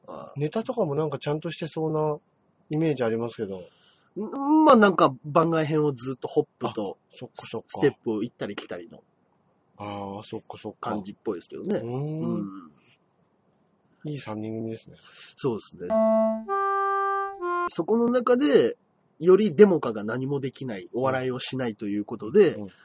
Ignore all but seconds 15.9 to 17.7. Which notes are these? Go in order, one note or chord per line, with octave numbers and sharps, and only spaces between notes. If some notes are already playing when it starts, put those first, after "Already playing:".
Already playing: A3
G4
F4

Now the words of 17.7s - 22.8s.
そこの中で、よりデモカが何もできない、お笑いをしないということで、うん